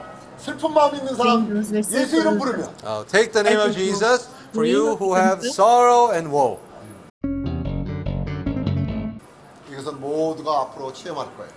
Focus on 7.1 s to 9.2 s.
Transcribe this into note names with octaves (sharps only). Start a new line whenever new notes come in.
F1 C#4
E2 C3
F#1
F#2 D3
F#1
F#2 D3
G#1 C#4
C4
F#2 C#3 A3
A3
G#1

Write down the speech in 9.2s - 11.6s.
이것은 모두가 앞으로 체험할 거예요.